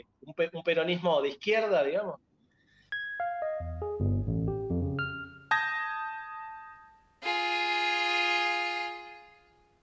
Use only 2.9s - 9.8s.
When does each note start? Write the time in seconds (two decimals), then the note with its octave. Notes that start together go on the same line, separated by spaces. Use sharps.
2.92 G#6
3.20 F5
3.42 D#5
3.60 E2
3.82 G#4
4.00 G1
4.27 A1
4.48 G4
4.70 F2
4.82 C#3
4.99 F6
5.51 A5 D#6 G6 G#6 A#6
7.23 F4 G#4